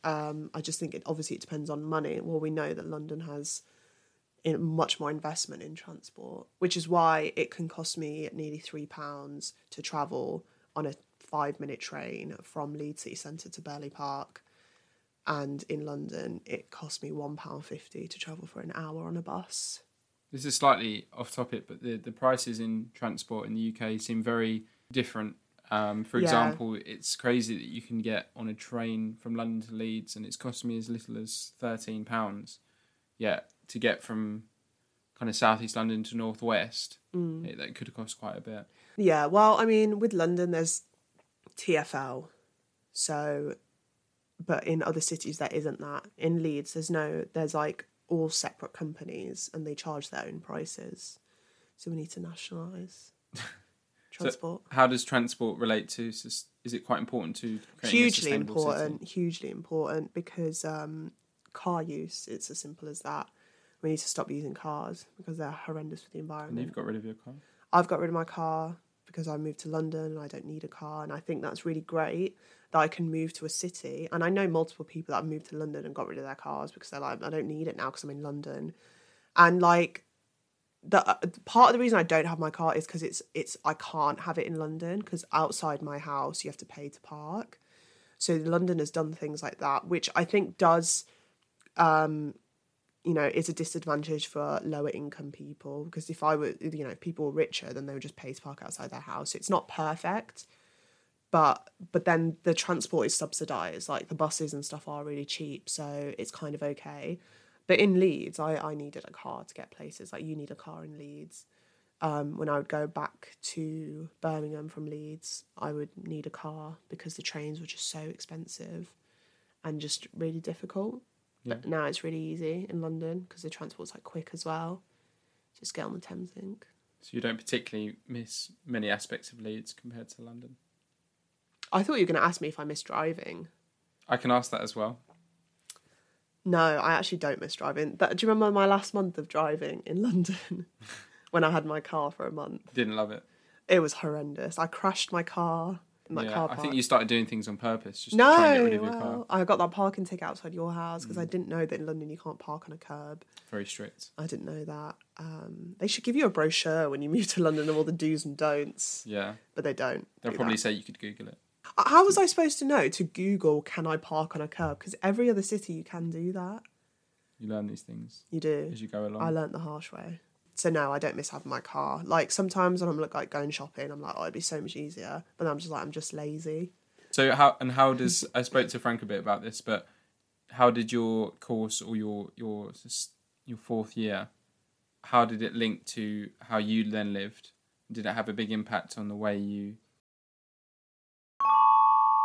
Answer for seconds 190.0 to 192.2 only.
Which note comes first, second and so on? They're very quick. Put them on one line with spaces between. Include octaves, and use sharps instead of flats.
C#6 A5 D6 B5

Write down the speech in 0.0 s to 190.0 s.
Um, I just think it obviously it depends on money. Well, we know that London has in much more investment in transport, which is why it can cost me nearly three pounds to travel on a five minute train from Leeds City Centre to Burley Park. And in London, it cost me one pound fifty to travel for an hour on a bus. This is slightly off topic, but the, the prices in transport in the UK seem very different. Um, for Yeah. example, it's crazy that you can get on a train from London to Leeds, and it's cost me as little as thirteen pounds. Yet to get from kind of southeast London to northwest, Mm. it, that could have cost quite a bit. Yeah, well, I mean, with London, there's TFL. So, but in other cities, there isn't that. In Leeds, there's no, there's like all separate companies and they charge their own prices. So we need to nationalise transport. How does transport relate to? Is it quite important to hugely sustainable city? important, hugely important because um, car use, it's as simple as that. We need to stop using cars because they're horrendous for the environment. And you've got rid of your car. I've got rid of my car because I moved to London and I don't need a car. And I think that's really great that I can move to a city. And I know multiple people that have moved to London and got rid of their cars because they're like, I don't need it now because I'm in London. And like, the uh, part of the reason I don't have my car is because it's it's I can't have it in London because outside my house you have to pay to park. So London has done things like that, which I think does um, you know, is a disadvantage for lower income people because if I were, you know, people were richer, then they would just pay to park outside their house. It's not perfect, but but then the transport is subsidized. Like the buses and stuff are really cheap, so it's kind of okay. But in Leeds, I I needed a car to get places. Like you need a car in Leeds. Um, when I would go back to Birmingham from Leeds, I would need a car because the trains were just so expensive and just really difficult. But now it's really easy in London because the transport's like quick as well. Just get on the Thames Link. So you don't particularly miss many aspects of Leeds compared to London. I thought you were going to ask me if I miss driving. I can ask that as well. No, I actually don't miss driving. That, do you remember my last month of driving in London when I had my car for a month? Didn't love it. It was horrendous. I crashed my car in my yeah, car I think you started doing things on purpose, just to try and get no, rid of your car. Mm. I got that parking ticket outside your house because I didn't know that in London you can't park on a curb. Very strict. I didn't know that. Um, they should give you a brochure when you move to London of all the do's and don'ts, Yeah, but they don't. they'll do probably that. say you could Google it. How was I supposed to know to Google can I park on a curb? Because every other city you can do that. You learn these things You do. as you go along. I learnt the harsh way. So no, I don't miss having my car. Like sometimes when I'm like, going shopping, I'm like, oh, it'd be so much easier. But I'm just like, I'm just lazy. So how and how does I spoke to Frank a bit about this, but how did your course or your your your fourth year, how did it link to how you then lived? Did it have a big impact on the way you